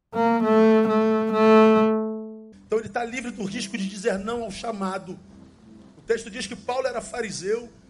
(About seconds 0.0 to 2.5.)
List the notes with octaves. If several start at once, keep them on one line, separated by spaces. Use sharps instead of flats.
A#3
A3
A3
A3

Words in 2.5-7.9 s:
Então ele está livre do risco de dizer não ao chamado. O texto diz que Paulo era fariseu,